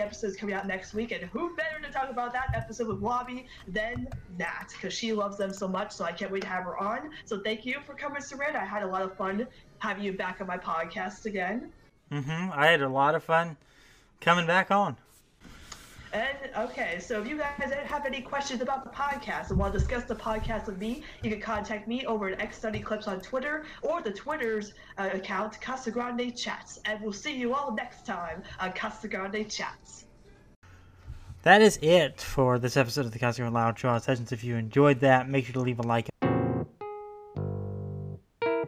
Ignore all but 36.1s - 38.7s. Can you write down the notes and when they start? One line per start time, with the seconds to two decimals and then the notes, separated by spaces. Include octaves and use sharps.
36.22 F2 A#2 C#3 E3 C4 F#4
36.81 G#4
37.36 G1
38.42 E4 A#4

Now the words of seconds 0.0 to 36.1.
episode is coming out next week, and who better to talk about that episode with Wabi, then Nat, because she loves them so much. So I can't wait to have her on. So thank you for coming, Saren. I had a lot of fun having you back on my podcast again. Mm-hmm. I had a lot of fun coming back on. And okay, so if you guys have any questions about the podcast and want to discuss the podcast with me, you can contact me over at X Study Clips on Twitter or the Twitter's uh, account Casa Grande Chats. And we'll see you all next time on Casa Grande Chats. That is it for this episode of the Costume Loud Show Sessions. If you enjoyed that, make sure to leave a like